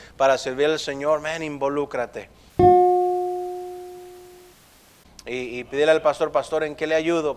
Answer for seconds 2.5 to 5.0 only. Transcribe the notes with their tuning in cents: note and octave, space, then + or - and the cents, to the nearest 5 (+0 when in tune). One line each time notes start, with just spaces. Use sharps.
F#4 -45